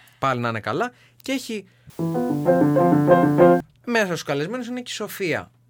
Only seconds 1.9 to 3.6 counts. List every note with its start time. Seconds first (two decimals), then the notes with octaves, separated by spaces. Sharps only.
1.99 E3
2.14 B3 F4
2.30 D3
2.45 F3 C4 F4 C5
2.61 D3
2.76 F3 C4 F4 C5
2.92 D3
3.07 F3 C4 F4 C5
3.23 D3
3.38 F3 C4 F4 C5